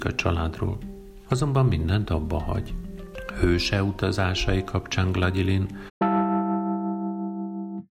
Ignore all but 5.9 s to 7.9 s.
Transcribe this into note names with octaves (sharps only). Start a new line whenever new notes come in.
G3 E4 F5 A5 E6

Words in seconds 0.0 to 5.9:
a családról. Azonban mindent abba hagy. Hőse utazásai kapcsán Gladilin